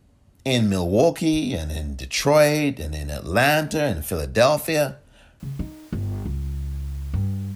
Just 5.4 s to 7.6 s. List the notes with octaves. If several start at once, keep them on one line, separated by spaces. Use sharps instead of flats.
C#3
D#4
G1
C#2
G2